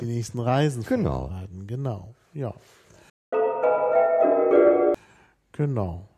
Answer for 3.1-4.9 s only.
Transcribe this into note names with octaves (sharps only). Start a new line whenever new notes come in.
A4 C5 F5 A#5
B4 D#5 G#5 B5
B4 E5 G5
D4 F#4 A#4 D#5
F4 G#4 B4 D5 F#5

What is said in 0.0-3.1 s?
die nächsten Reisen Genau. Genau. Ja.